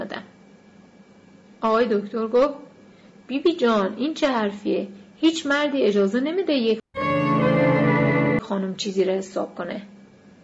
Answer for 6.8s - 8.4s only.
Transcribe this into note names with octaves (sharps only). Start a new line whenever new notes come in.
C#3 E3 A3 D4 C#5
C5
B4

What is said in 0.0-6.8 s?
مدم آقای دکتر گفت بیبی بی جان این چه حرفیه؟ هیچ مردی اجازه نمیده یک